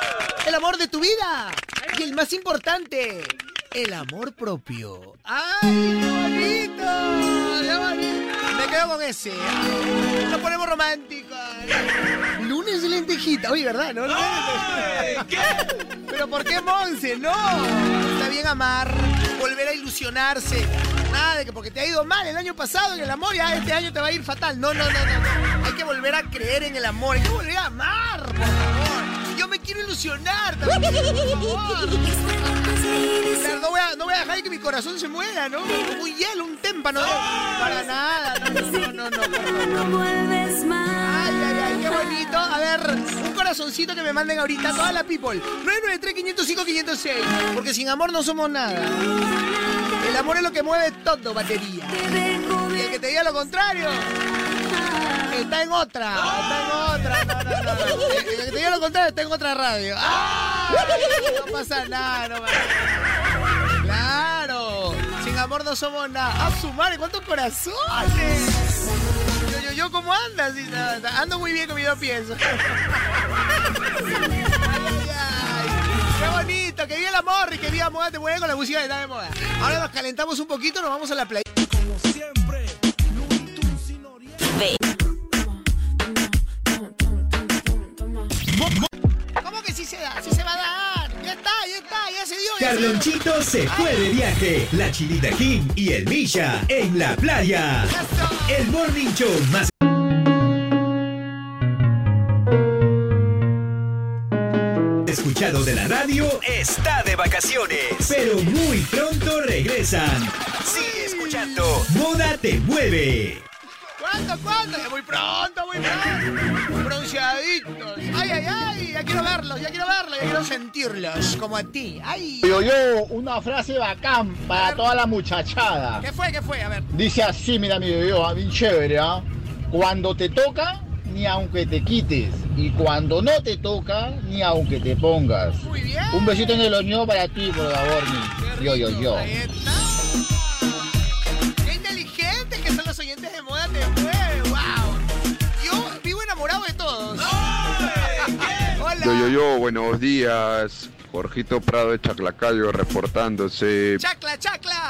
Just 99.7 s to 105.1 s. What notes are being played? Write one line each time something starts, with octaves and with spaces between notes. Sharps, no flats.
E3 C#4
D#3
C#4
B2
C#4
B2
B2
A#2
G#2
G#2
B3
B2 A#3
A#2
G#2
A#2
G#3
G#3
E3